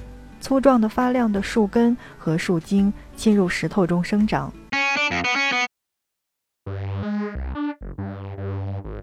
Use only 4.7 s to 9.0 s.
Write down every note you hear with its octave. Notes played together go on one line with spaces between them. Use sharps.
C#4
D4
F2
B3
C#4
B3
G2
G#3
C2
D4
F#1
G2
G2
G#1